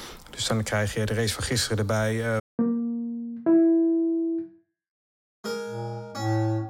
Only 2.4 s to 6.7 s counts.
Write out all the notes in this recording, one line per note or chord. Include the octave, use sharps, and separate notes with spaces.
A#3
E4
G#3 A#4
A#2
A2 C#4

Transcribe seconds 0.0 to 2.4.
Dus dan krijg je de race van gisteren erbij.